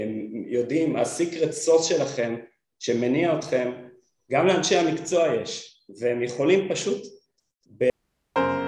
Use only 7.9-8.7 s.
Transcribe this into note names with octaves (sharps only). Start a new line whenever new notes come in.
G1 F#2 C#3 A#4 C5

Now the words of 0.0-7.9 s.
יודעים, הסיקרט סוס שלכם שמניע אתכם, גם לאנשי המקצוע יש, והם יכולים פשוט